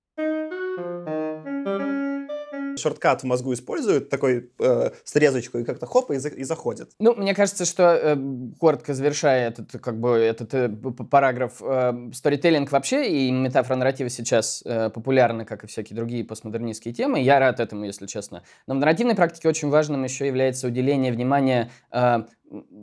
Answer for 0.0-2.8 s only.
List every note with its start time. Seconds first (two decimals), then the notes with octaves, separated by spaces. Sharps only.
0.18 D#4
0.51 F#4
0.77 F3
1.07 D#3
1.45 C#4
1.65 G3
1.79 C#4
2.29 D5
2.53 C#4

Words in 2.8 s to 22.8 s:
шорткат в мозгу использует, такой э, срезочку, и как-то хоп, и за- и заходит. Ну, мне кажется, что, э, коротко завершая этот, как бы, этот э, параграф, э, сторителлинг вообще и метафора нарратива сейчас э, популярны, как и всякие другие постмодернистские темы. Я рад этому, если честно. Но в нарративной практике очень важным еще является уделение внимания э,